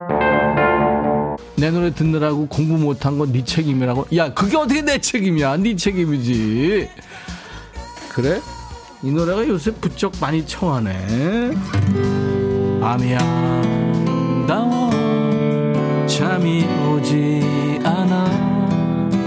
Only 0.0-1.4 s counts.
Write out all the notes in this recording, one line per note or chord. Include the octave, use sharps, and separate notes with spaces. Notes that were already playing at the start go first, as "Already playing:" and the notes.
Already playing: F3
D2
C5
D2
D2 F4
D2
D2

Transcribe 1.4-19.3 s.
내 노래 듣느라고 공부 못한 건 네 책임이라고? 야, 그게 어떻게 내 책임이야? 네 책임이지. 그래? 이 노래가 요새 부쩍 많이 청하네. 아미야다워 잠이 오지 않아